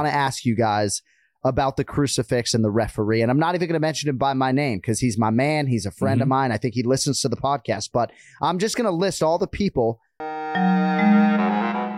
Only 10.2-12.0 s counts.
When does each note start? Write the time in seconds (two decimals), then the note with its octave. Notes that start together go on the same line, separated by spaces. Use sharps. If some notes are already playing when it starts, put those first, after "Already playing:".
Already playing: D#3
10.55 F#3
10.99 G#3
11.38 F#2
11.50 G#2
11.62 A#2
11.73 B2